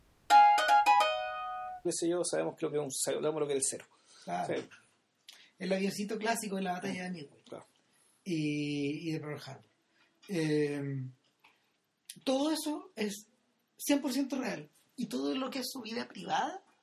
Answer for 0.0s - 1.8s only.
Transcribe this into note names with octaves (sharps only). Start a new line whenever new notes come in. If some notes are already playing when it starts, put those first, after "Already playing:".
F5 G#5
D#5 F#5
F5 G#5
G#5 B5
D#5 F#5